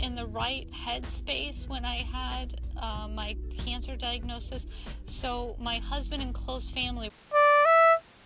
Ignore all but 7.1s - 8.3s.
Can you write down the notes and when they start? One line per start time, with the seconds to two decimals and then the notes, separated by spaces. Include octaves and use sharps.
7.34 D5
7.65 E5